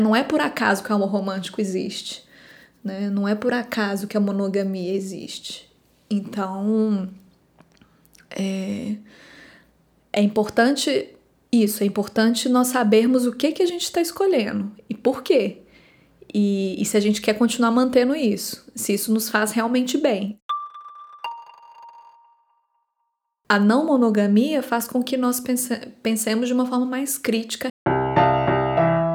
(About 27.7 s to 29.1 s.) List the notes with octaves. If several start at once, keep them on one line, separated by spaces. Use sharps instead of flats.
C2
C2 F5 A5
C2
E3 E5